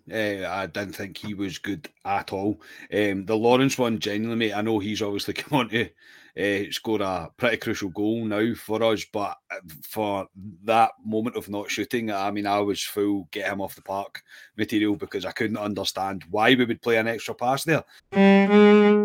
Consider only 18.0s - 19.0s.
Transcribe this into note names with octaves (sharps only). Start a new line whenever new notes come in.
G3
G#3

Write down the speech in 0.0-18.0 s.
Uh, I didn't think he was good at all. Um, the Lawrence one, genuinely, mate, I know he's obviously come on to uh, score a pretty crucial goal now for us, but uh, for that moment of not shooting, I mean, I was full get him off the park material because I couldn't understand why we would play an extra pass there.